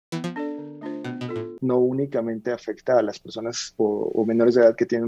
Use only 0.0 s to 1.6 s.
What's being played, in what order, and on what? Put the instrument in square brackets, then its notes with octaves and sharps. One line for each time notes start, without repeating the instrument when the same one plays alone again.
[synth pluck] E3 [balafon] B3
[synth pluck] F3
[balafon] D4 A4 D5
D3
A3 D4 F4 C5
[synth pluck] B2 [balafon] B3
[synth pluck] B2
[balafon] F4 A4
[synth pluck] A2